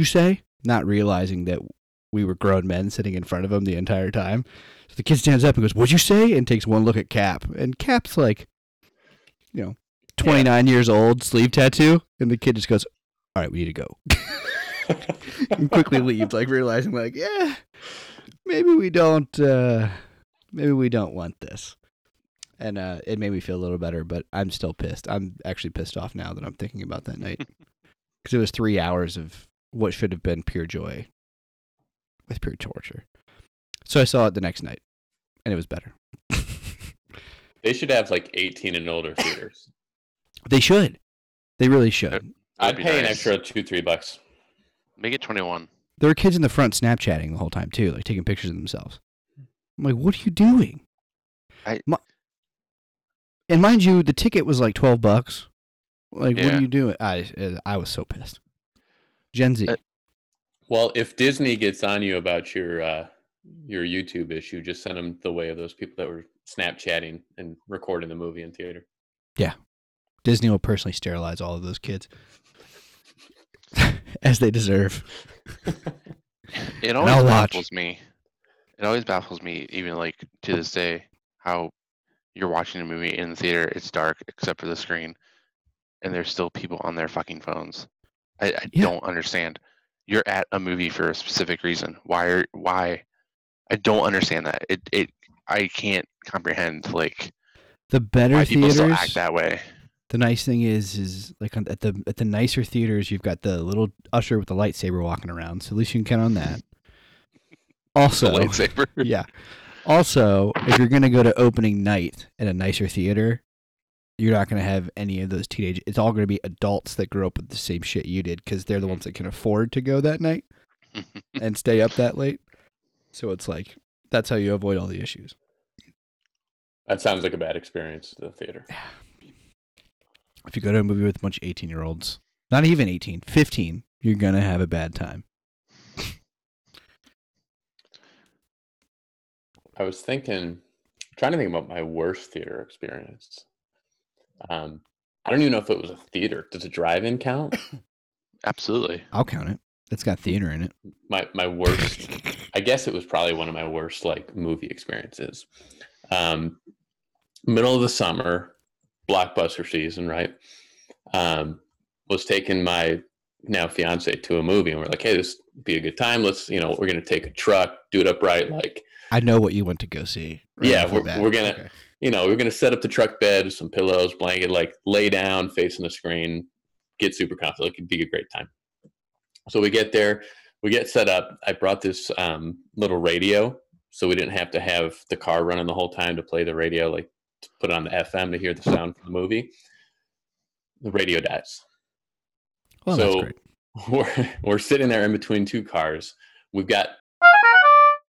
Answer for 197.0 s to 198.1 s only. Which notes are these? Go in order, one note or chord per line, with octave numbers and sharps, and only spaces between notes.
F5
G#5
A#4
F#5
D5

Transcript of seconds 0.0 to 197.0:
say?" Not realizing that we were grown men sitting in front of him the entire time. So the kid stands up and goes, "What'd you say?" and takes one look at Cap, and Cap's like, you know, twenty nine years old, sleeve tattoo, and the kid just goes, "All right, we need to go." and quickly leaves, like realizing, like, yeah, maybe we don't, uh, maybe we don't want this. And uh, it made me feel a little better, but I'm still pissed. I'm actually pissed off now that I'm thinking about that night because it was three hours of what should have been pure joy with pure torture. So I saw it the next night, and it was better. they should have like 18 and older theaters. They should. They really should. I'd be pay an extra two, three bucks. Make it 21. There were kids in the front Snapchatting the whole time too, like taking pictures of themselves. I'm like, what are you doing? I- Mi- and mind you, the ticket was like twelve bucks. Like, what are you doing? I I was so pissed. Gen Z. Uh, Well, if Disney gets on you about your uh, your YouTube issue, just send them the way of those people that were Snapchatting and recording the movie in theater. Yeah, Disney will personally sterilize all of those kids, as they deserve. It always baffles me. It always baffles me, even like to this day, how you're watching a movie in the theater, it's dark except for the screen, and there's still people on their fucking phones. I, I Yeah. don't understand. You're at a movie for a specific reason. Why? Are, why? I don't understand that. It. It. I can't comprehend like The better why people still theaters. act that way. The nice thing is, is like at the at the nicer theaters, you've got the little usher with the lightsaber walking around. So at least you can count on that. Also, The lightsaber. yeah. Also, if you're gonna go to opening night at a nicer theater, you're not gonna have any of those teenage. It's all gonna be adults that grew up with the same shit you did because they're the ones that can afford to go that night and stay up that late. So it's like that's how you avoid all the issues. That sounds like a bad experience to the theater. If you go to a movie with a bunch of 18 year olds, not even 18, 15, you're gonna have a bad time. I was thinking, trying to think about my worst theater experience. Um, I don't even know if it was a theater. Does a drive-in count? Absolutely. I'll count it. It's got theater in it. my my worst. I guess it was probably one of my worst like movie experiences. Um, middle of the summer, blockbuster season, right? Um, was taking my now fiance to a movie, and we're like, "Hey, this would be a good time. Let's, you know, we're gonna take a truck, do it upright, like, I know what you want to go see. Yeah, we're- we're gonna- Okay. you know, we're gonna set up the truck bed, with some pillows, blanket, like, lay down, facing the screen, get super comfortable. It could be a great time. So we get there, we get set up. I brought this um, little radio, so we didn't have to have the car running the whole time to play the radio, like to put it on the FM to hear the sound from the movie. The radio dies. Well, So- that's great. we're we're sitting there in between two cars. We've got